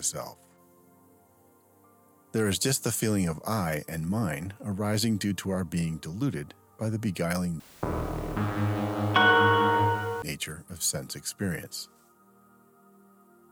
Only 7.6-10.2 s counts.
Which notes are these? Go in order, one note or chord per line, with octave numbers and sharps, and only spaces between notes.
D#1
G#2
A#4 F#5 C#6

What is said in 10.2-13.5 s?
nature of sense experience.